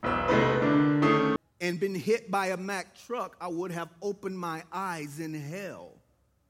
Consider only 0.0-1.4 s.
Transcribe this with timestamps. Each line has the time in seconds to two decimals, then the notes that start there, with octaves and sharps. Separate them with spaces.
0.03 E1 B1 B4 E6
0.28 C3 G#3 A3 B3 D#4 B4
0.61 D3 D4 A#4
1.02 D#3 A3 C#4 D#6 C7